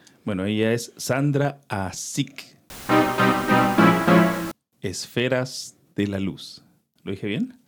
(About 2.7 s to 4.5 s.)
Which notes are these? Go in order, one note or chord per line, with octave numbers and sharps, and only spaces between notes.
B2 G3 C4 D#4
B2 G3 C4 D#4
B2 G3 C4 D#4
A#2 F3 G#3 C#4 E4
A#2 F3 G#3 C#4 E4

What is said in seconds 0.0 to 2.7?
Bueno, ella es Sandra Asik,